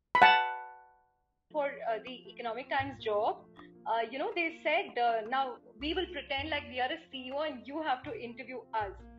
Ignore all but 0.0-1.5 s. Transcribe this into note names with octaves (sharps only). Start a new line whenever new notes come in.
B5
F#5 A5